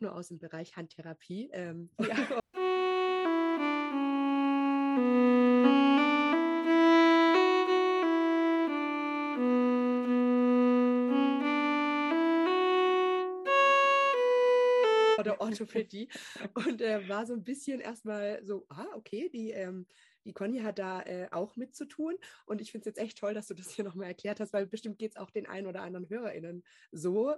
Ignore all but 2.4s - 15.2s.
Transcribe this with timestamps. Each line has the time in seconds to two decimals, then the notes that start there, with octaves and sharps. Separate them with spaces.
2.57 F#4
3.25 E4
3.59 D4
3.94 C#4
4.96 B3
5.64 C#4
5.98 D4
6.33 E4
6.66 E4
7.34 F#4
7.68 F#4
8.02 E4
8.70 D4
9.38 B3
10.07 B3
11.09 C#4
11.43 D4
12.10 E4
12.46 F#4
13.47 C#5
14.15 B4
14.83 A4